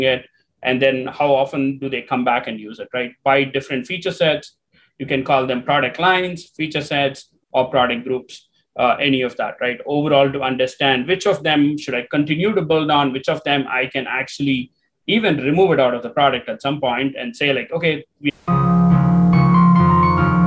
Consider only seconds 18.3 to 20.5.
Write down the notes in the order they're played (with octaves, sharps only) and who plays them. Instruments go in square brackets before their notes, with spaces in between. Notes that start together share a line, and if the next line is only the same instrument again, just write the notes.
[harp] C#2 C#3 F3 D#6
D#2 C#3 F3
C#2 C#3 F3 C#6
C6
F2 D#3 C6
A#5
C#6
D#2 C#3 F3 F6